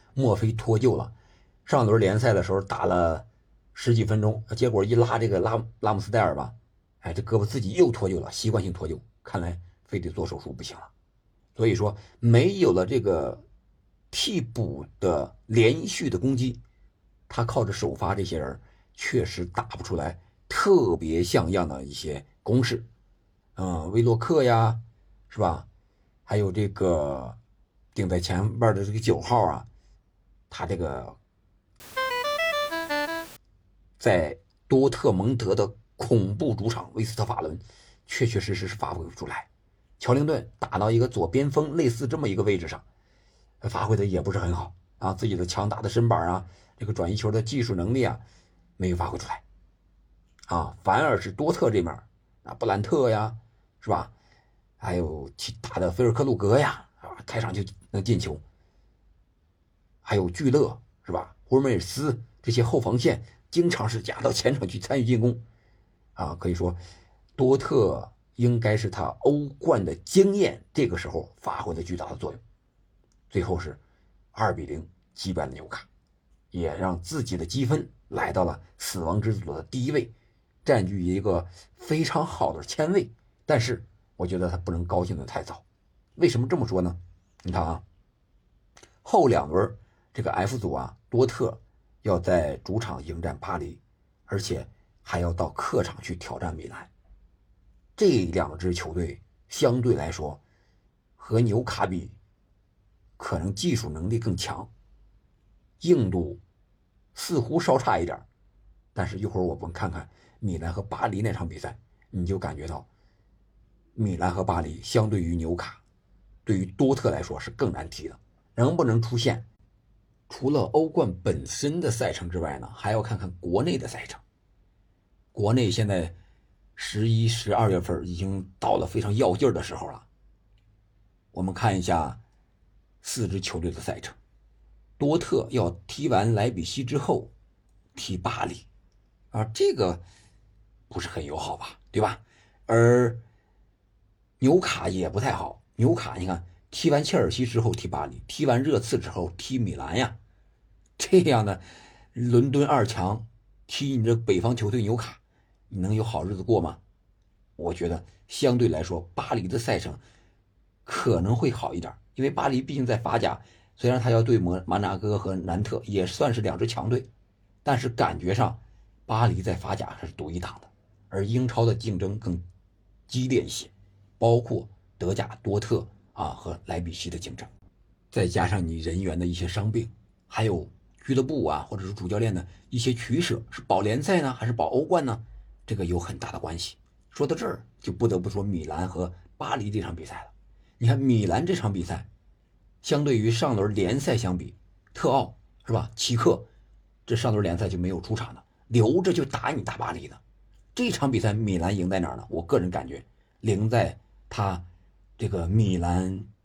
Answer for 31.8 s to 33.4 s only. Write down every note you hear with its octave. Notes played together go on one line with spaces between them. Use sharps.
C5
B4
D5
E5
D5
E4
D4
E4